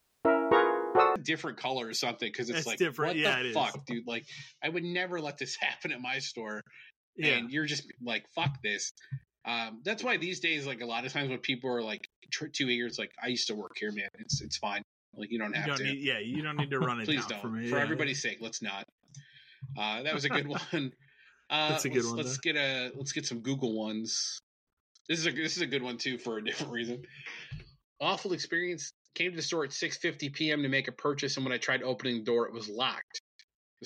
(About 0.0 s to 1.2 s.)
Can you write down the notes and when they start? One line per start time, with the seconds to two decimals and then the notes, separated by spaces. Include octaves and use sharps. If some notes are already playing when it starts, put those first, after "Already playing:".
0.25 C#4 E4 A#4 E5
0.51 F4 G#4 A#4 B4 A#5 C#6
0.95 F#4 A4 C5 D5 D#6 E6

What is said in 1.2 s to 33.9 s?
different color or something. Because it's That's like, different. what Yeah, the it is. fuck, dude? Like, I would never let this happen at my store, Yeah. and you're just like, fuck this. Um, that's why these days, like a lot of times when people are like tr- too eager, it's like I used to work here, man. It's it's fine. Like you don't you have don't to. need. Yeah. You don't need to run it Please down don't. for me. For yeah. everybody's sake, let's not. Uh, that was a good one. Uh, That's a good let's, one, Let's though. get a let's get some Google ones. This is a this is a good one too for a different reason. Awful experience. Came to the store at 6:50 p.m. to make a purchase, and when I tried opening the door, it was locked. The